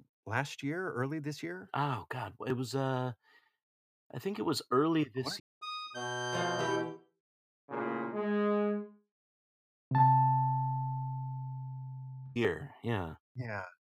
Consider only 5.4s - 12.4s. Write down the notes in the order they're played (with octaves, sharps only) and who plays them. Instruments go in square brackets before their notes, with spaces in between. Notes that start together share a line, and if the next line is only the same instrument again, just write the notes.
[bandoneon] D#6
B2 G6
[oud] F2 F3 F5
E3 G4
[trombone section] A1 A#2 C#3
G#3
[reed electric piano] C3 A5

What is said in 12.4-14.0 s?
year. Yeah. Yeah.